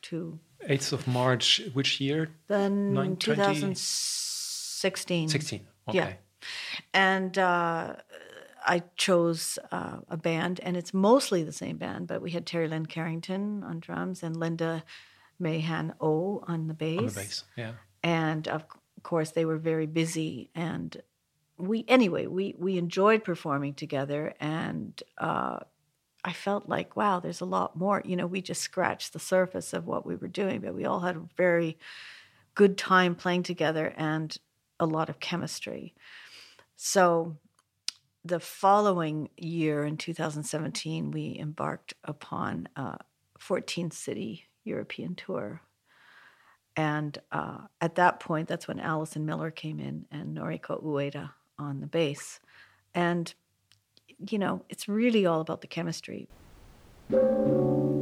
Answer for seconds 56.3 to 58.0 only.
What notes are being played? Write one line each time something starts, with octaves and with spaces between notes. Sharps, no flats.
A3 A#3 D4 G4 C5 C#5
C#3 D4 D#4 F#4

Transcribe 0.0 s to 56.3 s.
To 8th of March, which year? Then 2006. 16. 16, okay. Yeah. And uh, I chose uh, a band, and it's mostly the same band, but we had Terri Lyne Carrington on drums and Linda Mahan O on the bass. On the bass, yeah. And of course, they were very busy, and we anyway we we enjoyed performing together, and uh, I felt like wow, there's a lot more. You know, we just scratched the surface of what we were doing, but we all had a very good time playing together, and a lot of chemistry. So the following year in 2017, we embarked upon a 14 city European tour. And uh, at that point, that's when Allison Miller came in and Noriko Ueda on the bass. And, you know, it's really all about the chemistry.